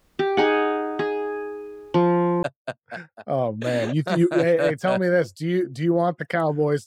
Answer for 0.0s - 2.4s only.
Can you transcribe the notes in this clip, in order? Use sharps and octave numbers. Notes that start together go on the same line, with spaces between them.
G4
D#4 G#4 F#5
G#4
F3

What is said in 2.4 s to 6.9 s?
oh man, you, you hey, hey, tell me this: do you do you want the Cowboys